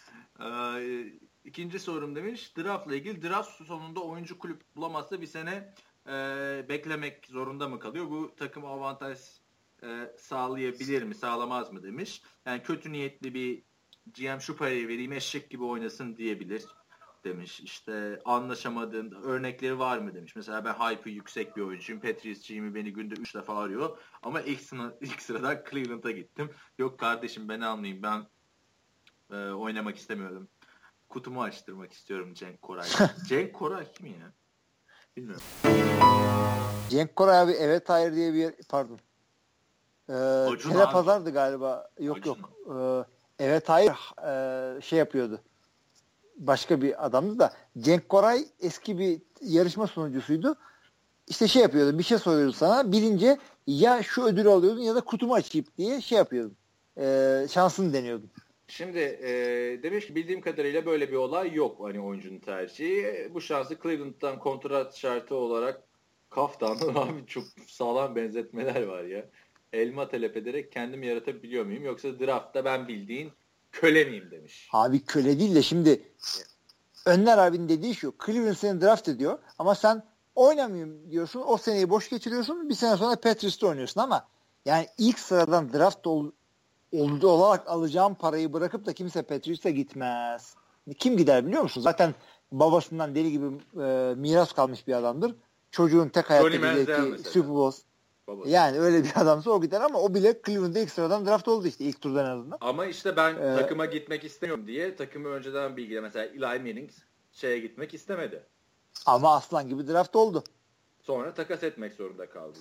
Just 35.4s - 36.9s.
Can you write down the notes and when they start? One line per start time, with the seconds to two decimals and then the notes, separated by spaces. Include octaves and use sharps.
35.64 G#2 D3 A3 E4
36.01 B2 B5